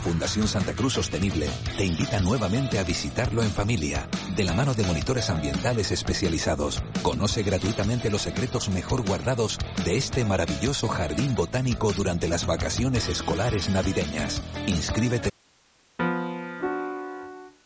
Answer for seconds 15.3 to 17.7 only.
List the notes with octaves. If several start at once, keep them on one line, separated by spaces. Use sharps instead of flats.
F3 B3
D4 F#4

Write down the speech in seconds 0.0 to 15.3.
Fundación Santa Cruz Sostenible te invitan nuevamente a visitarlo en familia, de la mano de monitores ambientales especializados. Conoce gratuitamente los secretos mejor guardados de este maravilloso jardín botánico durante las vacaciones escolares navideñas. Inscríbete